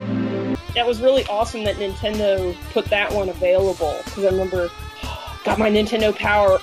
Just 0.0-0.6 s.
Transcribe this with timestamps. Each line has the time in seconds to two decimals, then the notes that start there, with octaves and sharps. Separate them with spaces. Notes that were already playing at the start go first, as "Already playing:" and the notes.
Already playing: A2 G3 C4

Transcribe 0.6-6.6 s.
that was really awesome that Nintendo put that one available. Because I remember got my Nintendo Power.